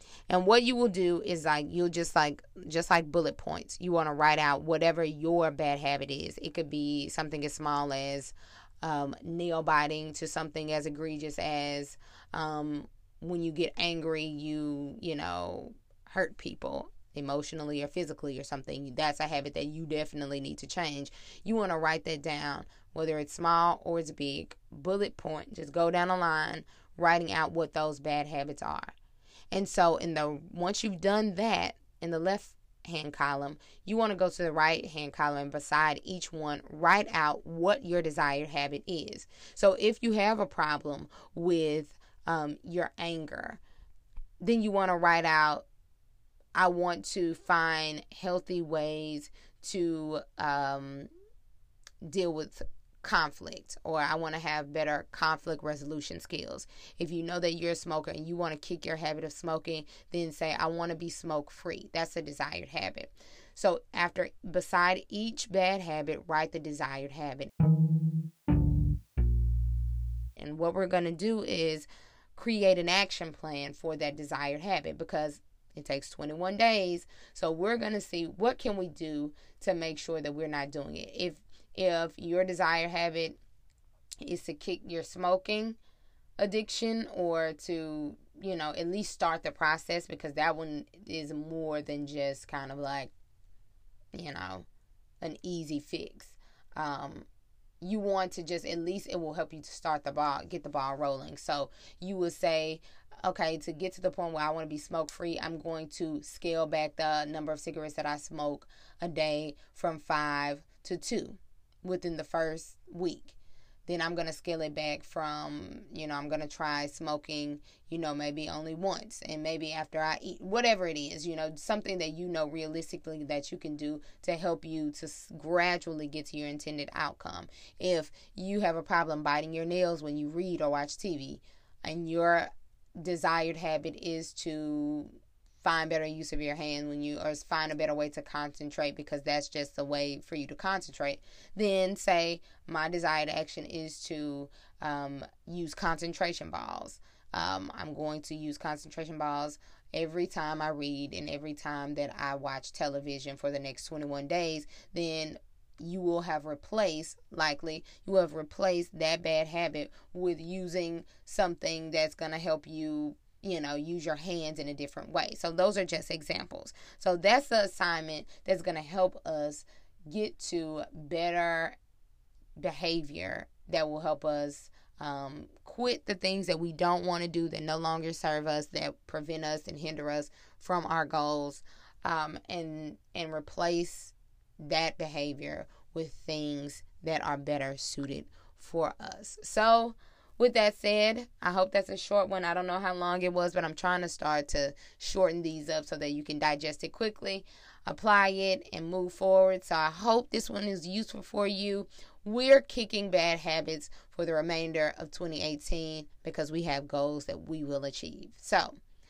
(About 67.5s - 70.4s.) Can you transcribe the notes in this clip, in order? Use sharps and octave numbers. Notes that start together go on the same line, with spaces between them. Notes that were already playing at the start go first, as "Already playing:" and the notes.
D#3 E3
G#1 D2 F3 D4
A#1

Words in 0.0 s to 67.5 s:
And what you will do is like you'll just like just like bullet points. You want to write out whatever your bad habit is. It could be something as small as um, nail biting to something as egregious as um, when you get angry, you you know hurt people emotionally or physically or something. That's a habit that you definitely need to change. You want to write that down, whether it's small or it's big. Bullet point. Just go down the line, writing out what those bad habits are. And so in the once you've done that in the left hand column, you want to go to the right hand column beside each one, write out what your desired habit is. So if you have a problem with um, your anger, then you want to write out, I want to find healthy ways to um, deal with conflict or I want to have better conflict resolution skills. If you know that you're a smoker and you want to kick your habit of smoking, then say I want to be smoke free. That's a desired habit. So after beside each bad habit, write the desired habit.